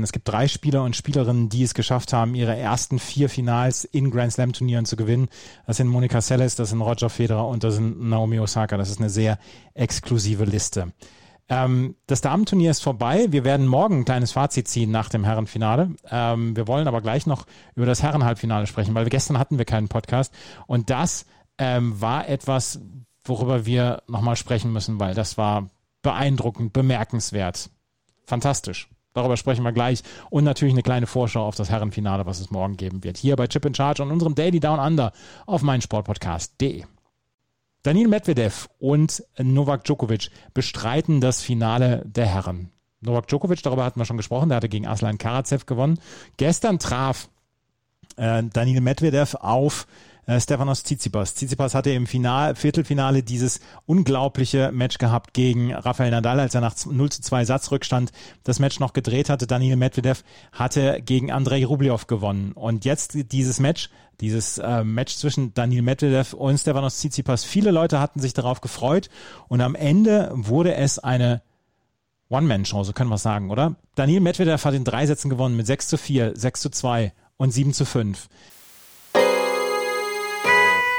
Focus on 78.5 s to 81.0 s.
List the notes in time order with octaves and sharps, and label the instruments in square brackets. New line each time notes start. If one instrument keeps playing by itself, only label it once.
[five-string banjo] G3 C4 A#5 [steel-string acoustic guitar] F#4 B4 [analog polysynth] G#4 C7
[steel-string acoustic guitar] F#2 [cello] B4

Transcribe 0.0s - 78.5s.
Es gibt drei Spieler und Spielerinnen, die es geschafft haben, ihre ersten vier Finals in Grand Slam Turnieren zu gewinnen. Das sind Monika Seles, das sind Roger Federer und das sind Naomi Osaka. Das ist eine sehr exklusive Liste. Ähm, das Damenturnier ist vorbei. Wir werden morgen ein kleines Fazit ziehen nach dem Herrenfinale. Ähm, wir wollen aber gleich noch über das Herrenhalbfinale sprechen, weil gestern hatten wir keinen Podcast und das ähm, war etwas, worüber wir nochmal sprechen müssen, weil das war beeindruckend, bemerkenswert. Fantastisch. Darüber sprechen wir gleich. Und natürlich eine kleine Vorschau auf das Herrenfinale, was es morgen geben wird. Hier bei Chip in Charge und unserem Daily Down Under auf meinsportpodcast.de. Daniel Medvedev und Novak Djokovic bestreiten das Finale der Herren. Novak Djokovic, darüber hatten wir schon gesprochen, der hatte gegen Aslan Karatsev gewonnen. Gestern traf äh, Daniel Medvedev auf äh, Stefanos Tsitsipas. Tsitsipas hatte im Final, Viertelfinale dieses unglaubliche Match gehabt gegen Rafael Nadal, als er nach 0 zu 2 Satzrückstand das Match noch gedreht hatte. Daniel Medvedev hatte gegen Andrei Rublev gewonnen. Und jetzt dieses Match, dieses äh, Match zwischen Daniel Medvedev und Stefanos Tsitsipas. Viele Leute hatten sich darauf gefreut und am Ende wurde es eine One-Man-Show, so können wir es sagen, oder? Daniel Medvedev hat in drei Sätzen gewonnen mit 6 zu 4, 6 zu 2 und 7 zu 5.